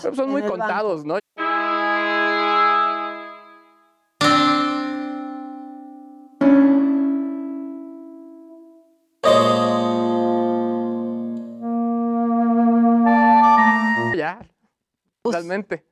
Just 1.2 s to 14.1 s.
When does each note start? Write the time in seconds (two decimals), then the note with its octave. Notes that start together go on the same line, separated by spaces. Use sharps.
1.38 G#3 E4 G#4
4.21 C4 D4
6.41 C#4 D4 E4
9.24 A#2 F3 G#3 C5 C#5 D#5
11.57 A#3
13.06 D5 A5
13.43 D6
13.58 A3 A#5
13.95 A#2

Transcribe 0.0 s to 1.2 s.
Pero son muy banco. contados, ¿no?